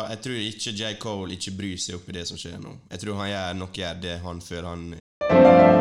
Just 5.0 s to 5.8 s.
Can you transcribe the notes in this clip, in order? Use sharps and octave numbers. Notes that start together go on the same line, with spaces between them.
D5
G2 F3 A3 C4 C5 E5
D5 F5
C5 E5